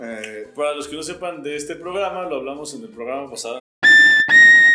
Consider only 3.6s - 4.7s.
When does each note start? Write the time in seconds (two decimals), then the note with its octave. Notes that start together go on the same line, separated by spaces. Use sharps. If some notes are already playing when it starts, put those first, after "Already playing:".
3.84 A6
4.30 A#6